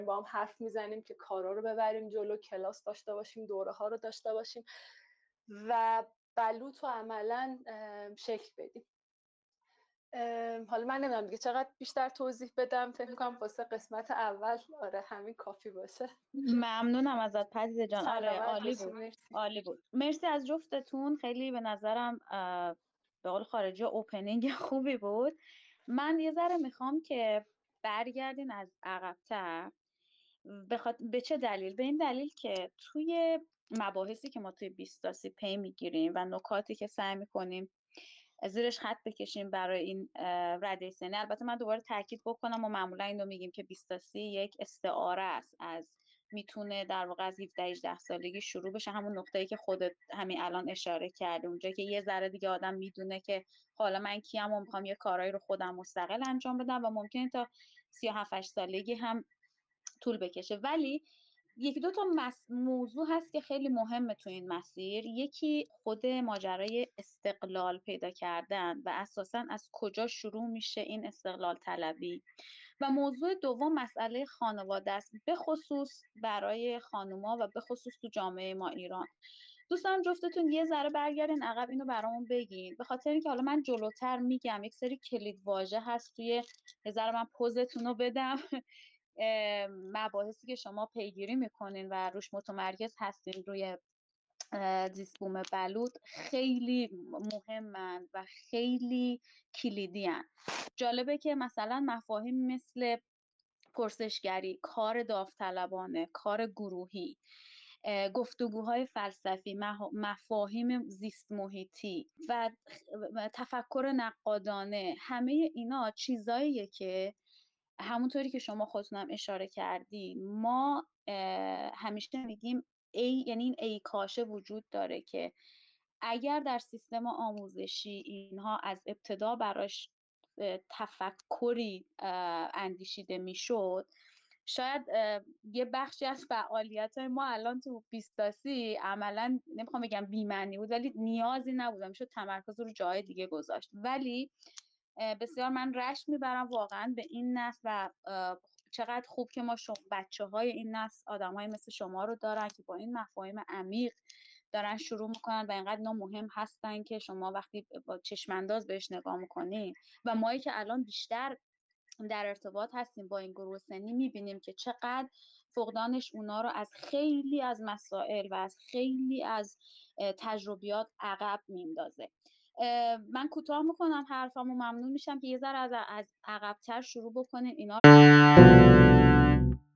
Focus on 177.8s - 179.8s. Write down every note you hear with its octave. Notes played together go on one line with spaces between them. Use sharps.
D3
C2 B2 F3